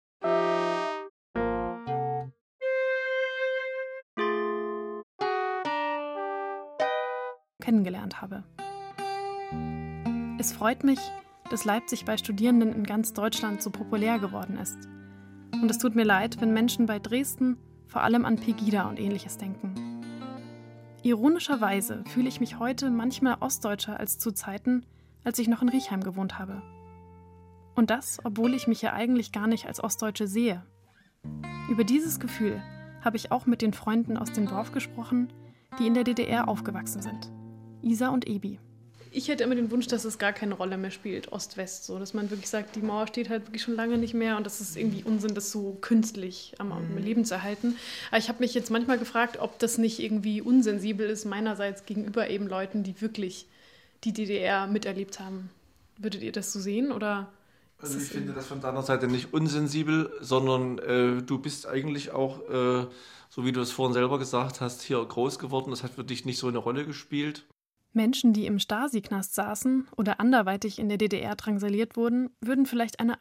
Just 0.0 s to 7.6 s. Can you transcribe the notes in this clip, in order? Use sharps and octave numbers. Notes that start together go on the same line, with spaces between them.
F3 D#4 G4 E5
G#1 F3 A#3
C3 A4 F#5
C5
A3 F4 G#4 C6 A6
F#4 G#4
D4 A#5
G4
B4 D#5 G5